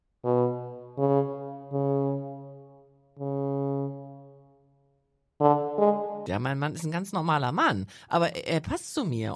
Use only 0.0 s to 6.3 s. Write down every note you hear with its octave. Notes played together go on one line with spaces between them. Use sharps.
B2
C#3
C#3
C#3
D3
G#3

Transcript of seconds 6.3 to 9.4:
Ja, mein Mann ist ein ganz normaler Mann, aber er, passt zu mir.